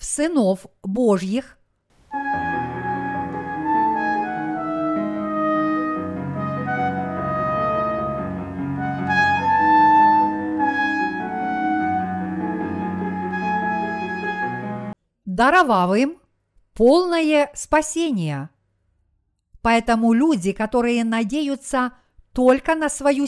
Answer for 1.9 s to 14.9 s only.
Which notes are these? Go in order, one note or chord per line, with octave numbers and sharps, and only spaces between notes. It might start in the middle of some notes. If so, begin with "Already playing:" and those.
C#4 G#5
E2
B2
F#3 G#5
C#4
E2
G#4 G#5
D#3
A5
A3
D#4 G#5
G#4
F#5
D#3
D#3 E5
D#3
G#3
D#4 D#5
D#3
D#3
B3
F#2
C#3
G#3 D#5
B3
F#5
F#2
E4 D#5
C#2
B2
A3
E4
C#2
F#2
F#2
C#3
G#3 F#5
F#2
G#5
F#2
B3 A5
G#2
D#3
G#3
B3
G#2
C#4 G#5
G#2
F#3
A3 F#5
C#4
G#2
F#2
F#2
E3
A3 G#5
F#2
F#2
G#4 G#5
F#3
G#5
A3
E4 G#5
G#4
F#3
G#4
B2
G#3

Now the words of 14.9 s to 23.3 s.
даровав им полное спасение– Поэтому люди, которые надеются только на свою